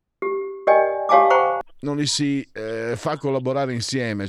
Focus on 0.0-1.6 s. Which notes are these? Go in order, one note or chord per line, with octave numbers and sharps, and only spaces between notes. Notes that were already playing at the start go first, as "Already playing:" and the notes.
G4
G4 A#4 D5 D#5 G5 G#5
G4 C#5 F5 G#5 A5 D6
C5 F#5 G5 A#5 C#6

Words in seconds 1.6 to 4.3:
non li si eh, fa collaborare insieme?